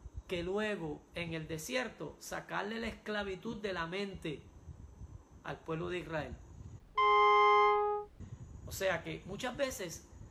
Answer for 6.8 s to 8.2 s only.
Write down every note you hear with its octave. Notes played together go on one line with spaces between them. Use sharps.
G#4 C6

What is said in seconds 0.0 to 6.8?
que luego en el desierto sacarle la esclavitud de la mente al pueblo de Israel.